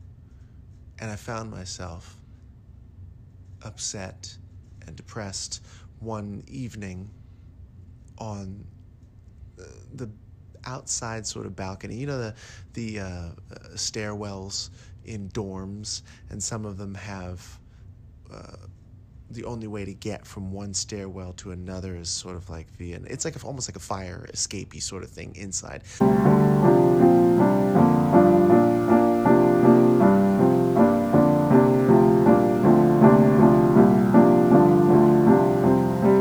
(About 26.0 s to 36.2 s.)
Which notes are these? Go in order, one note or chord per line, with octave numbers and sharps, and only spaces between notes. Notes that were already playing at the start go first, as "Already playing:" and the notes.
Already playing: D2 C3 G3 C4
D2 D3 G3
C3 F3 D4
A#2 F3 C4
C3 G3 D4
F2 D3 A#3
G2 F3 D4
A#2 A#3 D4
A#2 A#3 D4
C3 F3 A#3 D4
C3 F3 A#3 D4
G2 G3 D4
C3 F3 C4
G2 G3 A#3 D4
F2 D3 A#3 D4
C3 A#3 D4
D2 C3 F3 C4
A#2 G3 A#3 D4
D2 D3 F3 C4
D2 C3 A#3 D4
D2 C3 F3 D4
C2 A#2 G3 A#3
C3 F3 A#3 D4
G2 D3 F3 D4
D2 D3 F3
C2 C3 F3 D4
F2 C3 G3 C4
C3 G3